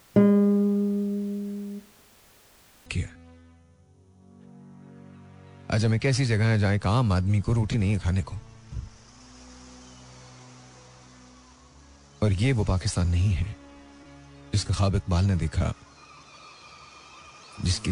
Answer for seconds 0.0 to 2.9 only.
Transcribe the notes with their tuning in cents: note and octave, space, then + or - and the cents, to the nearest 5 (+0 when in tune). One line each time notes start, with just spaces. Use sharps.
G#3 -40